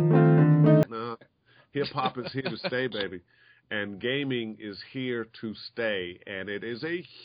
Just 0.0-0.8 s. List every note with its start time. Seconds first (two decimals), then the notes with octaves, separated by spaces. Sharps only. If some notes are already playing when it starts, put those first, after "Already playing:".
Already playing: D#3 F3
0.10 A3 C4 F4
0.38 D3
0.64 A3 D#4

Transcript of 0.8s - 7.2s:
no, hip hop is here to stay, baby, and gaming is here to stay, and it is a